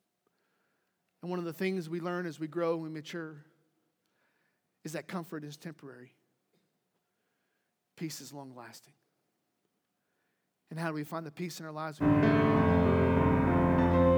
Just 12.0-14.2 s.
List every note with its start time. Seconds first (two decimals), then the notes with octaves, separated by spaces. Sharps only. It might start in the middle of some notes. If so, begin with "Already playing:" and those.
Already playing: A1 G2 D3
12.23 A3
12.54 F2
12.86 C3
13.16 G1
13.47 F3
13.78 F2 A5
13.93 C5